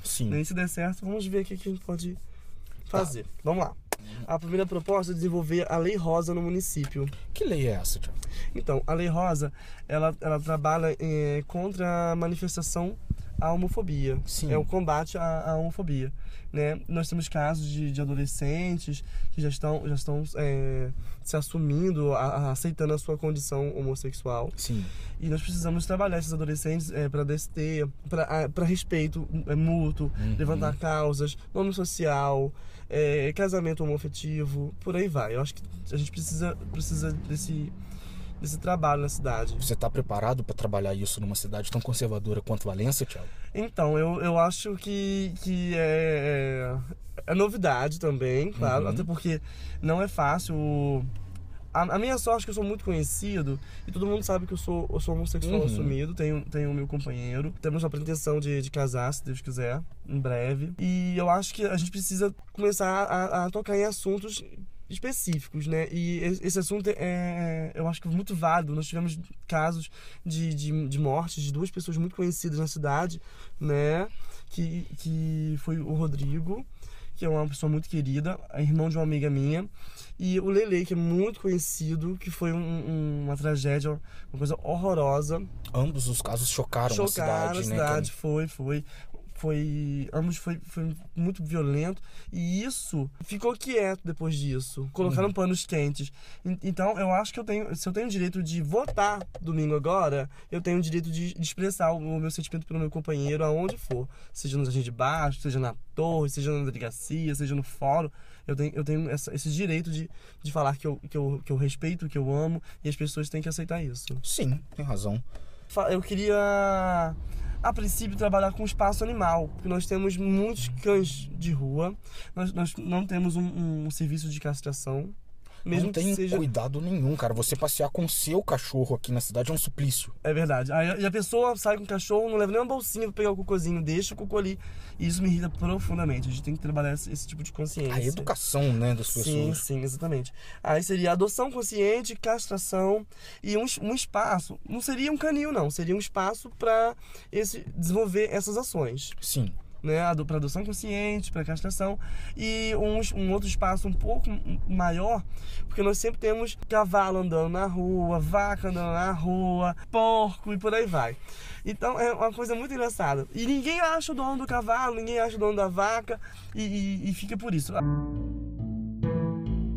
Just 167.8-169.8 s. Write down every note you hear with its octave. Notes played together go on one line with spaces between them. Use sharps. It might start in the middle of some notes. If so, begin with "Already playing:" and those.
Already playing: A1 A2 D3
A1
A2
A2 E3
A1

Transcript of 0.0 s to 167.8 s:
Sim. E se der certo, vamos ver o que a gente pode fazer. Tá. Vamos lá. A primeira proposta é desenvolver a Lei Rosa no município. Que lei é essa, Tiago? Então, a Lei Rosa, ela, ela trabalha é, contra a manifestação à homofobia. Sim. É o combate à, à homofobia. Né? Nós temos casos de, de adolescentes que já estão, já estão é, se assumindo, a, a, aceitando a sua condição homossexual. Sim. E nós precisamos trabalhar esses adolescentes é, para DST, para respeito é, mútuo, uhum. levantar causas, nome social, é, casamento homoafetivo, por aí vai. Eu acho que a gente precisa, precisa desse desse trabalho na cidade. Você está preparado para trabalhar isso numa cidade tão conservadora quanto Valência, Tiago? Então, eu, eu acho que, que é, é, é novidade também, claro, uhum. até porque não é fácil. A, a, minha sorte é que eu sou muito conhecido e todo mundo sabe que eu sou, eu sou homossexual uhum. assumido, tenho, tenho meu companheiro. Temos a pretensão de, de casar, se Deus quiser, em breve. E eu acho que a gente precisa começar a, a tocar em assuntos específicos, né? E esse assunto é, é, eu acho que muito válido. Nós tivemos casos de, de, de mortes de duas pessoas muito conhecidas na cidade, né? Que, que foi o Rodrigo, que é uma pessoa muito querida, irmão de uma amiga minha, e o Lele, que é muito conhecido, que foi um, um, uma tragédia, uma coisa horrorosa. Ambos os casos chocaram, chocaram a cidade, a cidade, né? Foi, foi foi ambos foi, foi muito violento e isso ficou quieto depois disso colocaram uhum. panos quentes. Então eu acho que eu tenho se eu tenho o direito de votar domingo agora eu tenho o direito de, de expressar o meu sentimento pelo meu companheiro aonde for. Seja no jardim de baixo seja na torre seja na delegacia seja no fórum. Eu tenho eu tenho essa, esse direito de, de falar que eu, que eu que eu respeito que eu amo e as pessoas têm que aceitar isso. Sim tem razão eu queria, a princípio, trabalhar com espaço animal, porque nós temos muitos cães de rua, nós, nós não temos um, um serviço de castração. Mesmo não tem seja. cuidado nenhum, cara. Você passear com seu cachorro aqui na cidade é um suplício. É verdade. Aí a pessoa sai com o cachorro, não leva nem uma bolsinha pra pegar o cocôzinho, deixa o cocô ali. E isso me irrita profundamente. A gente tem que trabalhar esse, esse tipo de consciência. A educação, né, das pessoas. Sim, sim, exatamente. Aí seria adoção consciente, castração e um, um espaço. Não seria um canil, não. Seria um espaço para desenvolver essas ações Sim. Né, para adoção consciente, para castração e um, um outro espaço um pouco maior, porque nós sempre temos cavalo andando na rua, vaca andando na rua, porco e por aí vai. Então é uma coisa muito engraçada. E ninguém acha o dono do cavalo, ninguém acha o dono da vaca e, e, e fica por isso.